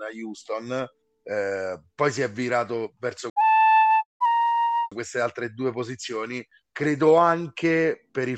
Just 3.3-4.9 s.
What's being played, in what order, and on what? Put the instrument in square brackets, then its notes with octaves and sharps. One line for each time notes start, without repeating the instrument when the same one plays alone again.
[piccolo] G#5
A5
B5
A#5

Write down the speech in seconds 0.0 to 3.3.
a Houston, eh, poi si è virato verso